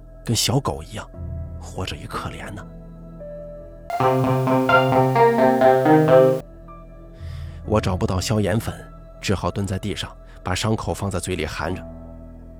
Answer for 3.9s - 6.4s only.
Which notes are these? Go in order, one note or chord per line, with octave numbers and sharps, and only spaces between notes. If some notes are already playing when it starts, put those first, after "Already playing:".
Already playing: F5
C3
C3
C3
C3 F5
C3
A#3
C3
C3
D#3
C3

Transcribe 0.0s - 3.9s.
跟小狗一样，活着也可怜呢。